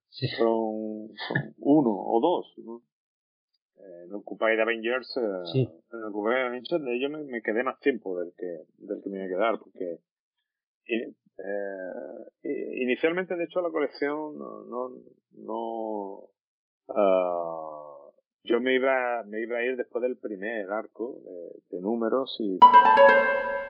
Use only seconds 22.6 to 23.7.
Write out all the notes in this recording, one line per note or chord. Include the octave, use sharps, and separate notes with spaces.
B5
C5
A5
C#5
C5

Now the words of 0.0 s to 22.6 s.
Son, son, uno o dos, ¿no? Eh, en Occupy Avengers, eh, sí. en Occupy Avengers, yo me, me, quedé más tiempo del que, del que me iba a quedar, porque eh, inicialmente, de hecho, la colección no, no, no uh, yo me iba, me iba a ir después del primer arco de, de, números y